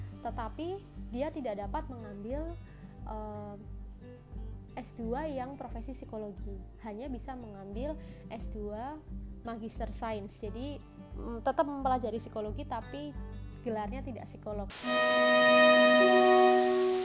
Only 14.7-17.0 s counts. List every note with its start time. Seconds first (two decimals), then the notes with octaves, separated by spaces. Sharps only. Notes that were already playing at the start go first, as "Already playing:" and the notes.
14.83 B3 D#5
16.01 F#4